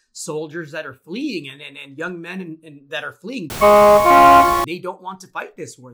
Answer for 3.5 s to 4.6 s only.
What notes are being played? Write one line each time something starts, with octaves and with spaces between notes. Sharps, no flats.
G#3 C#6
C#4 F4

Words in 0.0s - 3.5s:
soldiers that are fleeing and, and, and young men and, and, that are fleeing.